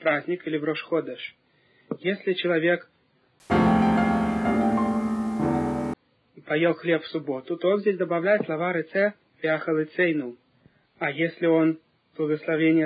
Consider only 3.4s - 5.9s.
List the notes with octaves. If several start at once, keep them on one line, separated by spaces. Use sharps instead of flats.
E1 D2 C3 F3 F5
G5
G5
F5
A#1 A2 G3 F5
G5
C6
E1 E2 D3